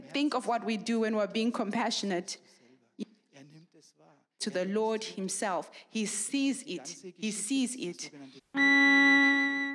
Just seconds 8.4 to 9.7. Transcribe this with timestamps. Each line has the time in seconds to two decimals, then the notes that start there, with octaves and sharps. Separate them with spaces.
8.56 C#4 B6